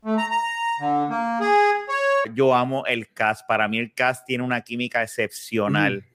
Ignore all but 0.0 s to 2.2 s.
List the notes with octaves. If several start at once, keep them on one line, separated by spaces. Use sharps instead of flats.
A3
A#5
A#5
D3
A#3
G#4
C#5